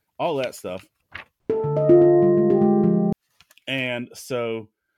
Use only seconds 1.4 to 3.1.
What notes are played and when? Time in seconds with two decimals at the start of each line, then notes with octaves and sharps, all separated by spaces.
1.50 A4
1.64 D3
1.77 D#5
1.89 F4
2.01 F4
2.22 G3
2.37 G#3
2.50 G4
2.62 G#3
2.84 F3